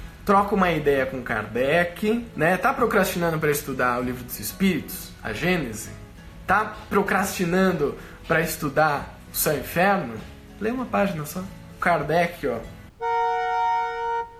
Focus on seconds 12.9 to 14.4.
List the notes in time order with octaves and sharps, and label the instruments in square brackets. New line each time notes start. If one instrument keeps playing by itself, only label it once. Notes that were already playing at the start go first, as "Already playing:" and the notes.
[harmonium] A#4 F#5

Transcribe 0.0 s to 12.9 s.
troca uma ideia com Kardec, né? Tá procrastinando para estudar o livro dos Espíritos, a Gênese? Tá procrastinando para estudar o Céu e Inferno? Lê uma página só. Kardec, ó,